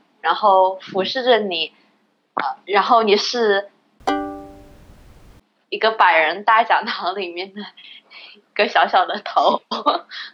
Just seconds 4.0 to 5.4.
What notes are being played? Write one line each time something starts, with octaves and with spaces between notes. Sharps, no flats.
D4 G4